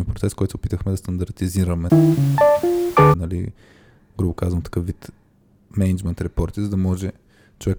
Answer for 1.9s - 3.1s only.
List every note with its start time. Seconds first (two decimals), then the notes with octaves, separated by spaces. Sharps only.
1.92 D#3 E4
2.17 C#3
2.38 D5 A5
2.63 F4
2.97 D2 D3 G#4 B4 A5 D6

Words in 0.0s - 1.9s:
процес, който опитахме да стандартизираме,